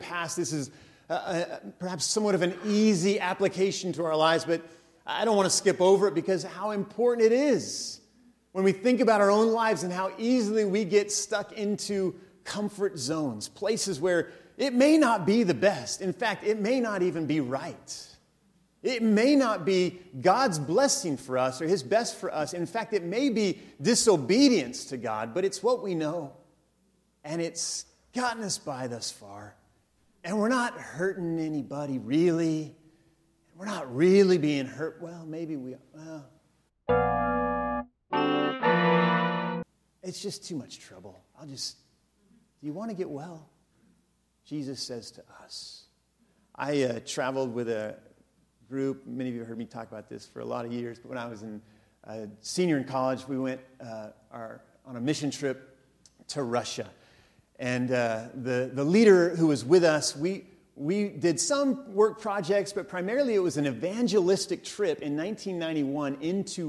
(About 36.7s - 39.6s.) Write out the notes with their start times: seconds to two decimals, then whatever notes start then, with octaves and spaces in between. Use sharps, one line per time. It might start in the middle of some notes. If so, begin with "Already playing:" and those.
36.89 A#1 B3 D5 F5 G#5
38.13 D3 G3 C4 D4 F#4 E7
38.63 E3 F3 A#3 B4 D5 A5 A#5 D6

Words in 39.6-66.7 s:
it's just too much trouble. I'll just, do you want to get well? Jesus says to us. I uh, traveled with a group. Many of you have heard me talk about this for a lot of years, but when I was in uh, senior in college, we went uh, our, on a mission trip to Russia. And uh, the, the leader who was with us, we, we did some work projects, but primarily it was an evangelistic trip in 1991 into